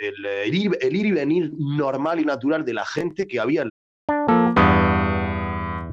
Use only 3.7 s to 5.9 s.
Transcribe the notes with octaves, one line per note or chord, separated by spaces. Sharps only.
D4
F3 A#3 A4
E2 G2 B3 D#6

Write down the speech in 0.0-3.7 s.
El, ir, el ir y venir normal y natural de la gente que había en